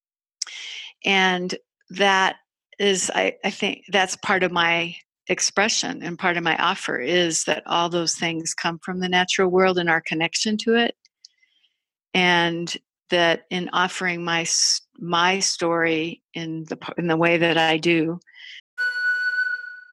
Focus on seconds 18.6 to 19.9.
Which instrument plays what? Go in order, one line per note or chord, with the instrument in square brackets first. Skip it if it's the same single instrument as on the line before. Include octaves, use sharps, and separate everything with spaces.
[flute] F#6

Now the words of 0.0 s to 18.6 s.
And that is, I, I think that's part of my expression and part of my offer is that all those things come from the natural world and our connection to it. And that in offering my my story in the in the way that I do,